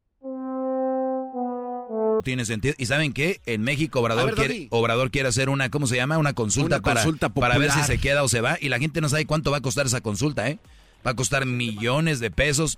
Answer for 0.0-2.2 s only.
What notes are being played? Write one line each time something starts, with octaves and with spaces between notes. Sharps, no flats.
C4
B3
A3